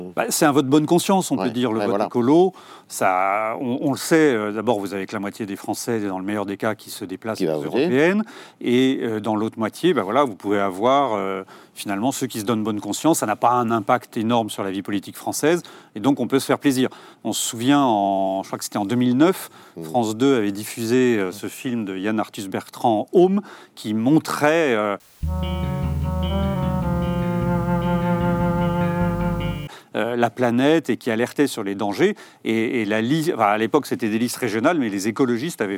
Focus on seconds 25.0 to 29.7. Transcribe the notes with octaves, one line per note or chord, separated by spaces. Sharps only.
D#2 F#3
F3
C#3
D#2
D#2 F#3
F3
G3
C#3
F#3
D#2
C2 F3
F#3
A#2
C2
C2
F#3
A#2
C2
G#1
D3
G2
G#1
G#1
D3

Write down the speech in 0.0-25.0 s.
Bah, c'est un vote bonne conscience, on Ouais, peut dire, le ouais, vote voilà. écolo. Ça, on, on le sait, euh, d'abord, vous avez que la moitié des Français, dans le meilleur des cas, qui se déplacent aux européennes. Et euh, dans l'autre moitié, bah, voilà, vous pouvez avoir euh, finalement ceux qui se donnent bonne conscience. Ça n'a pas un impact énorme sur la vie politique française. Et donc, on peut se faire plaisir. On se souvient, en, je crois que c'était en 2009, Mmh. France 2 avait diffusé euh, ce film de Yann Arthus Bertrand, Home, qui montrait